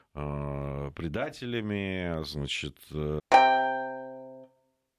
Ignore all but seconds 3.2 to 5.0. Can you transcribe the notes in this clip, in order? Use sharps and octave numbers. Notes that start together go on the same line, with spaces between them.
C3 G5